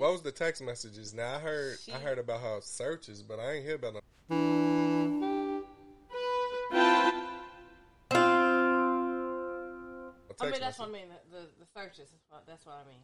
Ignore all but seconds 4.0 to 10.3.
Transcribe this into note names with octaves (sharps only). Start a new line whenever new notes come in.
E3 D4
G4
B4
C4 E4 F4 B4 G5 A5
C4 F4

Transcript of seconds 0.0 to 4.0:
What was the text messages? Now I heard She- I heard about her searches, but I ain't hear about no